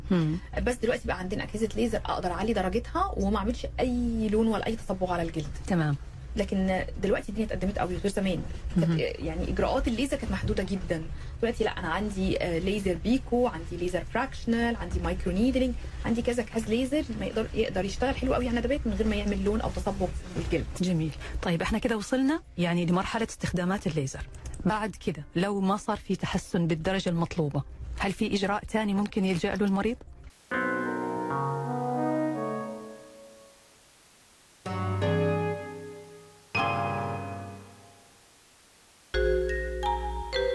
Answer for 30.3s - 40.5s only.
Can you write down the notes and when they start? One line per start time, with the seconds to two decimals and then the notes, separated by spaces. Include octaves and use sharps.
30.51 B1 B3 C4 C5
30.86 A#4
31.30 C#3
31.65 B3
31.96 D#4
32.35 A3 C#5
34.66 G2 F#3 F#5
35.02 E3 C4 D4 G#4
36.55 G2 A#2 C#3 A#3 C4 G#4 D#7 G7
39.14 A#1 F#4 G#4 C5
39.49 A#6
39.83 G#5 A#5
40.33 G4 B4 C5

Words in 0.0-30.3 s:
مم. بس دلوقتي بقى عندنا اجهزه ليزر أقدر اعلي درجتها وما اعملش أي لون ولا أي تصبغ على الجلد. تمام. لكن دلوقتي الدنيا اتقدمت قوي غير زمان. يعني إجراءات الليزر كانت محدودة جدا. دلوقتي لا أنا عندي آه، ليزر pico عندي ليزر fractional عندي microneedling عندي كذا كذا ليزر ما يقدر يقدر يشتغل حلو قوي. على الندبات من غير ما يعمل لون أو تصبغ في الجلد جميل. طيب إحنا كده وصلنا يعني لمرحلة استخدامات الليزر. بعد كده لو ما صار في تحسن بالدرجة المطلوبة هل في إجراء ثاني ممكن يلجأ له المريض؟